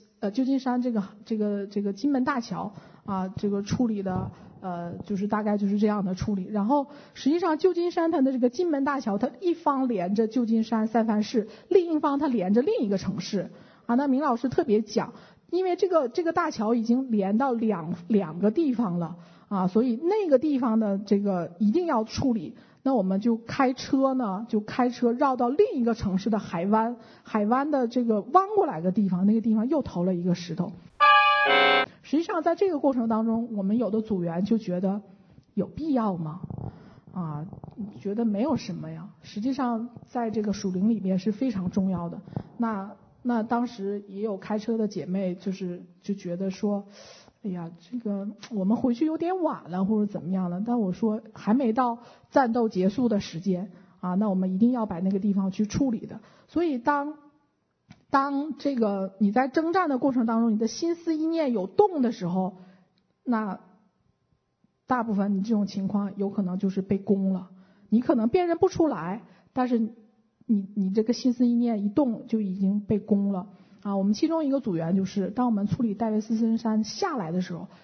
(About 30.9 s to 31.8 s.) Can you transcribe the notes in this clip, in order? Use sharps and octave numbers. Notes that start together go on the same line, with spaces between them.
D5 G#5
G2 C#3 C4 F#5